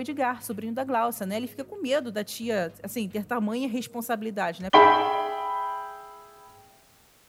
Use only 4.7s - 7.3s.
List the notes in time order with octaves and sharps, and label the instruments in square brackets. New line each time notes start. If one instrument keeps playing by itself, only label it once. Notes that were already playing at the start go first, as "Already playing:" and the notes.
[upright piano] G#4 E5 G5 B5 B6 G7